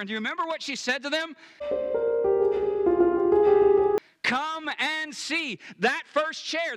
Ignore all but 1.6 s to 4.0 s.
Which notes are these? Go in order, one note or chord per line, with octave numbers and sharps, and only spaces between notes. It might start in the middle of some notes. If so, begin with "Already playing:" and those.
Already playing: D5
C5
A#4
G4
G#4
G#4
G4
F4
F4
G4
G#4
G4
G4
G#4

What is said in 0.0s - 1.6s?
And do you remember what she said to them?